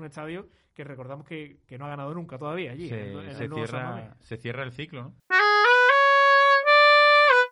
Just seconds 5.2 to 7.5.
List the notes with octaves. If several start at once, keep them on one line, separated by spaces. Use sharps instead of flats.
F#4
G#4
B4
C#5
D5
B4